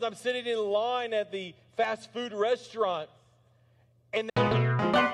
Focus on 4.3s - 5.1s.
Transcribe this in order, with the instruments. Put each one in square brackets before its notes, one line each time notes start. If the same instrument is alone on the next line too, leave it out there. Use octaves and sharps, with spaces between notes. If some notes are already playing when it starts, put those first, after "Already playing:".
[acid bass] A#2 [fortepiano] G#3 B3 B4
[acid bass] B2 [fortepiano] A3
[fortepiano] F3 G#3
[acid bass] B3 [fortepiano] D5 F#5 C6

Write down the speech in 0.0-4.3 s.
I'm sitting in line at the fast food restaurant, and